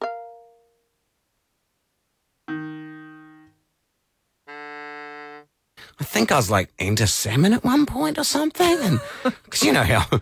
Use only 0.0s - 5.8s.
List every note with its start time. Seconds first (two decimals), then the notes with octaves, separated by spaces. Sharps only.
0.01 A#4 F5
2.48 D#3
4.48 D3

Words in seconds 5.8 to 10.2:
I think I was like into salmon at one point or something. Because you know how